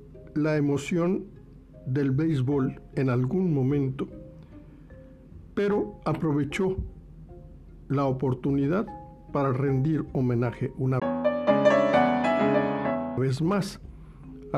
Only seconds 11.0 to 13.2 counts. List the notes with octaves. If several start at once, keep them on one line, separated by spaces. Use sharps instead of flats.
E2 C#5
D5
C#3 G#3 D5
D5
C#5 E5
E2 D5 F#5
E5 G#5
C#3 G#3
D5
E2 C#5 E5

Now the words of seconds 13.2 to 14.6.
vez más a